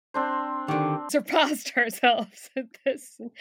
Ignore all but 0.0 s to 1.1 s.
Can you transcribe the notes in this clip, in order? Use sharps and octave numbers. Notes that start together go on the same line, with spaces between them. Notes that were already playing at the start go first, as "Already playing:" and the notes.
C4 D4 C5
D3 D#3 G4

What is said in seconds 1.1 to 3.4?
surpassed ourselves at this.